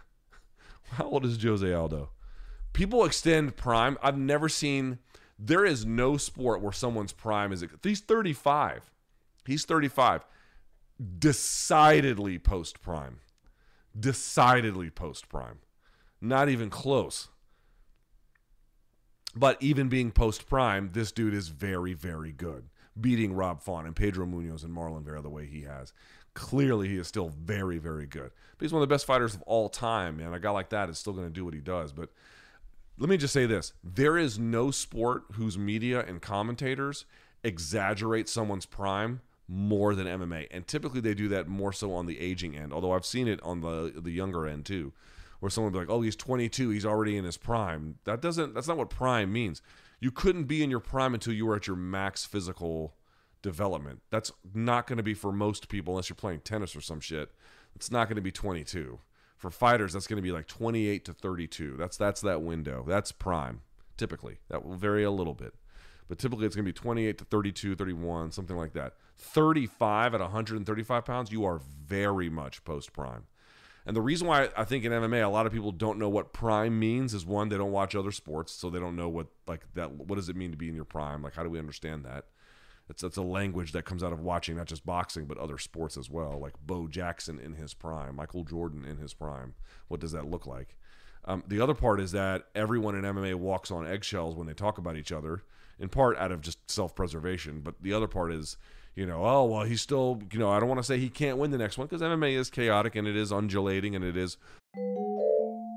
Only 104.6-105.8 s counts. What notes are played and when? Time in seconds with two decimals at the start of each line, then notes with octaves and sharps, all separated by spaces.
104.74 G3 B4
104.96 G#3 G#4 F#5
105.17 A4 B4 C5 D5 E5
105.39 A3 F5